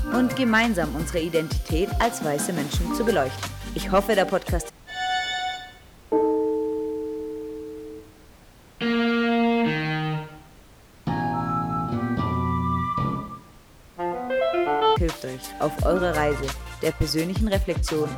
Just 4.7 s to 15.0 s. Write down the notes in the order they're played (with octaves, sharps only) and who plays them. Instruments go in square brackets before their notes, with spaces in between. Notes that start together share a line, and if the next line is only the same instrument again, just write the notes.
[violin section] F#5 A6
[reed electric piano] D#4 A4
[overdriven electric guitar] A#3
D#3
[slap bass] A1 B2 [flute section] G#5 A#5
[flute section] G#5 E6
[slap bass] A#2 B3 [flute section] G4
[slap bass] F2 B2 [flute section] B5 D6
[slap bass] F1 C#2
[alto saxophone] F3
B3
C5
E5
F4
D3
A4